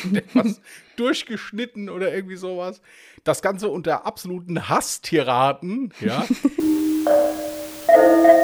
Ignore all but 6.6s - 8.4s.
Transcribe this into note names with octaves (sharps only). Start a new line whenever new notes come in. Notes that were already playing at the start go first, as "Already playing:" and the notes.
Already playing: D#4 G4
D5
E5
E4 A4 C5 D#5
E5